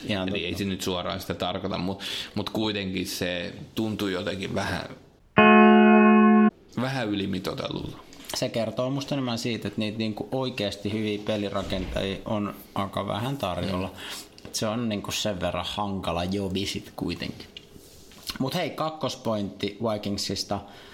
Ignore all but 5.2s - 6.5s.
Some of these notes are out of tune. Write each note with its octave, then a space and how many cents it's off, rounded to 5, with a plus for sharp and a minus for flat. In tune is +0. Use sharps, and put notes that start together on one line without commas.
A3 -45 F#4 -45